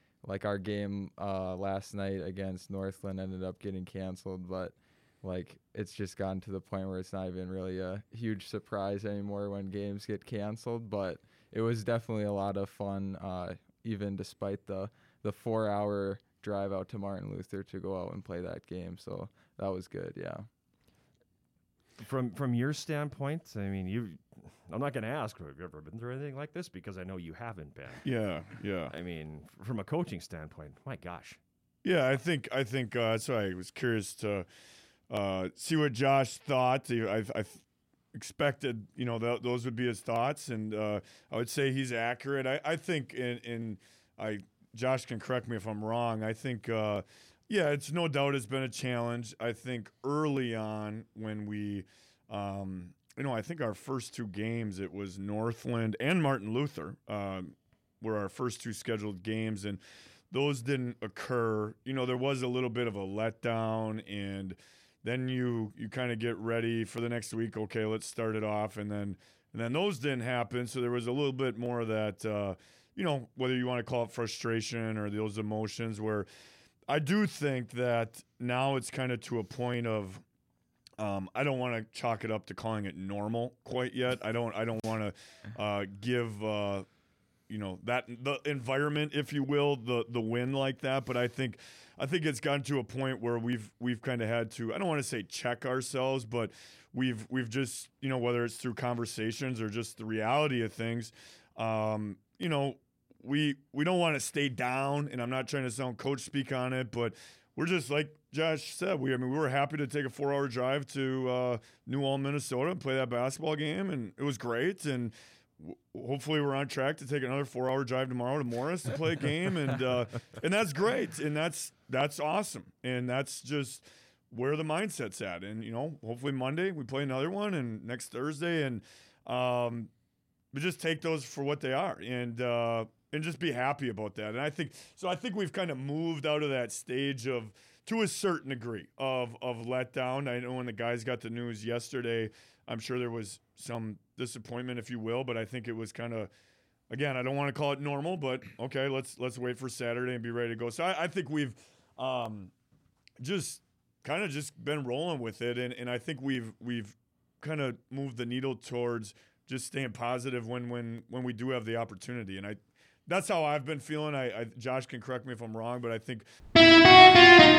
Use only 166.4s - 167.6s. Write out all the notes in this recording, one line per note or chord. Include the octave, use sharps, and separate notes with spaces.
E4
F#4
F4
D#4